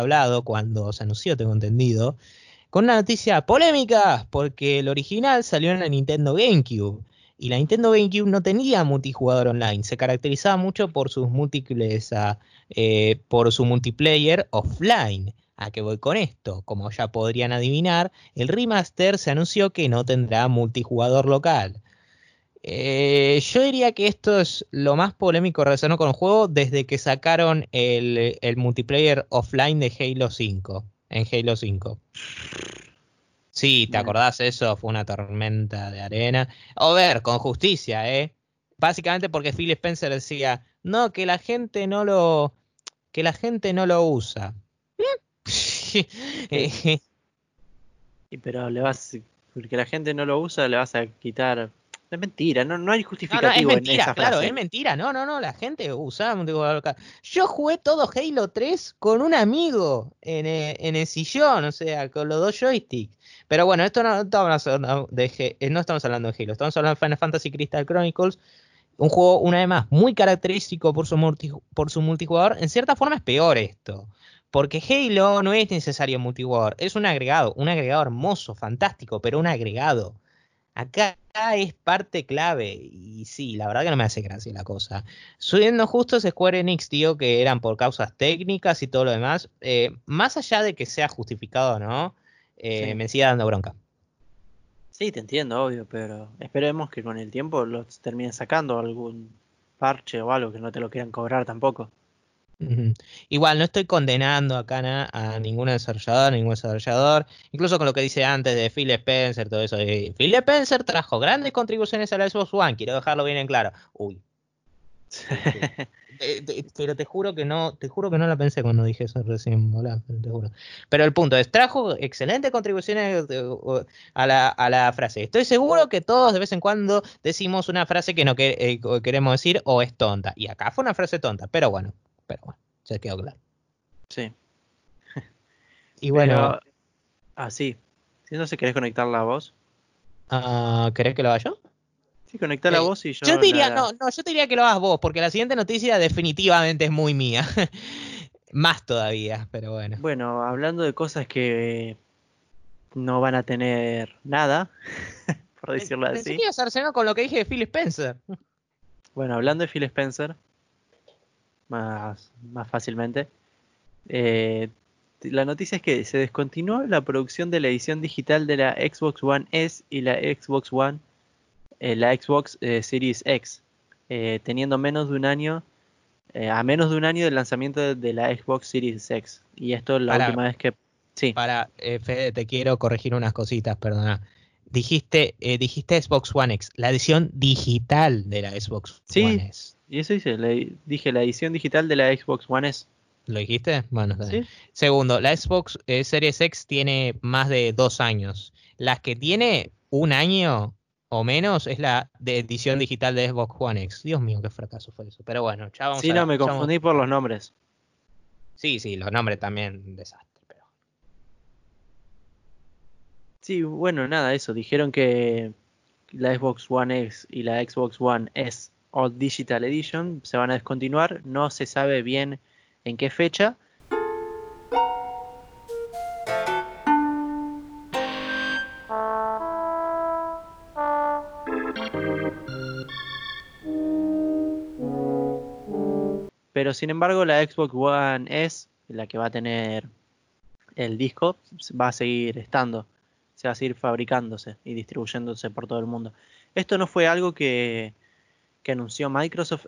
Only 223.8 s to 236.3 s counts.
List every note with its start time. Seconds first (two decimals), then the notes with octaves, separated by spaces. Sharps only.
223.91 F4 G#4 A4
224.72 B4 F5 F#5 A#5
225.69 A#4
225.93 F5
226.27 F3 A3 E5
226.46 E3 F#4 A4
226.87 D4
227.94 C4 D#4 A#4 C5 G5
228.28 G6
228.90 A3
229.40 E4
230.77 D4
231.47 C4 E4 G#4 A4
231.76 A3 C5 G5 A#5 C#6 F6
231.94 G2 D#3 D#4 G4 C5
232.48 C3 F6
232.88 C#6 A6
233.63 G2 D#4
234.79 C#3 B3
235.68 D3 G3 G#3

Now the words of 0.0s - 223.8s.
hablado cuando se anunció, tengo entendido, con una noticia polémica, porque el original salió en la Nintendo GameCube. Y la Nintendo GameCube no tenía multijugador online, se caracterizaba mucho por sus múltiples, ah, eh, por su multiplayer offline. ¿A qué voy con esto? Como ya podrían adivinar, el remaster se anunció que no tendrá multijugador local. Eh, yo diría que esto es lo más polémico relacionado con el juego desde que sacaron el, el multiplayer offline de Halo 5. En Halo 5. Sí, ¿te acordás eso? Fue una tormenta de arena. O ver, con justicia, ¿eh? Básicamente porque Phil Spencer decía, no, que la gente no lo, que la gente no lo usa. y pero le vas, porque la gente no lo usa, le vas a quitar es mentira, no, no hay justificativo. No, es mentira, claro, es mentira. No, no, no, la gente usaba multijugador local. Yo jugué todo Halo 3 con un amigo en el, en el sillón, o sea, con los dos joysticks. Pero bueno, esto no, estamos hablando de, no estamos hablando de Halo, estamos hablando de Final Fantasy Crystal Chronicles. Un juego, una vez más, muy característico por su, por su multijugador. En cierta forma es peor esto. Porque Halo no es necesario multijugador, es un agregado, un agregado hermoso, fantástico, pero un agregado. Acá es parte clave. Y sí, la verdad que no me hace gracia la cosa. Subiendo justos, Square Enix dijo que eran por causas técnicas y todo lo demás. Eh, más allá de que sea justificado o no, eh, me sigue dando bronca. Sí, te entiendo, obvio, pero esperemos que con el tiempo los terminen sacando algún parche o algo que no te lo quieran cobrar tampoco. Igual, no estoy condenando acá a ningún desarrollador, ningún desarrollador, incluso con lo que dice antes de Phil Spencer, todo eso. Phil Spencer trajo grandes contribuciones a la Xbox One, quiero dejarlo bien en claro. Uy. pero te juro que no, te juro que no la pensé cuando dije eso recién, te juro. Pero el punto es, trajo excelentes contribuciones a la, a la frase. Estoy seguro que todos de vez en cuando decimos una frase que no eh, queremos decir o es tonta. Y acá fue una frase tonta, pero bueno, pero bueno, se quedó claro. Sí. Y bueno. ah, sí. Si no se querés conectar la voz. Uh, ¿Querés que lo haga yo? Sí, conecta la voz y yo. Yo diría, no, no, yo te diría que lo hagas vos, porque la siguiente noticia definitivamente es muy mía. Más todavía, pero bueno. Bueno, hablando de cosas que no van a tener nada, por decirlo así. Pensé con lo que dije de Phil Spencer. Bueno, hablando de Phil Spencer, más, más fácilmente, eh, la noticia es que se descontinuó la producción de la edición digital de la Xbox One S y la Xbox One eh, la Xbox eh, Series X, eh, teniendo menos de un año, a menos de un año del lanzamiento de, la Xbox Series X. Y esto es la última vez que... Sí. Para, Fede, te quiero corregir unas cositas, perdona. Dijiste, dijiste Xbox One X, la edición digital de la Xbox One S. Y eso dice, dije la edición digital de la Xbox One S. ¿Lo dijiste? Bueno, ¿Sí? Segundo, la Xbox Series X tiene más de dos años. Las que tiene un año o menos es la de edición digital de Xbox One X. Dios mío, qué fracaso fue eso. Pero bueno, ya vamos sí, no, me confundí por los nombres. Sí, sí, los nombres también, desastre. Pero... Sí, bueno, nada, eso. Dijeron que la Xbox One X y la Xbox One S o Digital Edition se van a descontinuar. No se sabe bien en qué fecha,